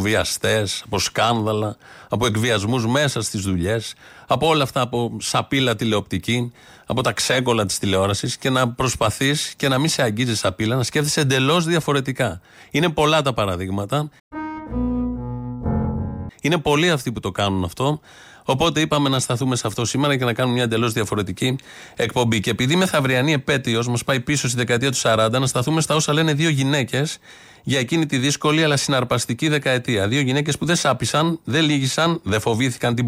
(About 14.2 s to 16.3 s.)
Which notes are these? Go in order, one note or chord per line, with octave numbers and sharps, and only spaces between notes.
D#4
A#1 B3
B2
F1 D#2
F#2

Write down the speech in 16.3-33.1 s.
είναι πολλοί αυτοί που το κάνουν αυτό. Οπότε είπαμε να σταθούμε σε αυτό σήμερα και να κάνουμε μια εντελώς διαφορετική εκπομπή. Και επειδή μεθαυριανή επέτειος μας πάει πίσω στη δεκαετία του 40, να σταθούμε στα όσα λένε δύο γυναίκες για εκείνη τη δύσκολη αλλά συναρπαστική δεκαετία. Δύο γυναίκες που δεν σάπησαν, δεν λύγησαν, δεν φοβήθηκαν την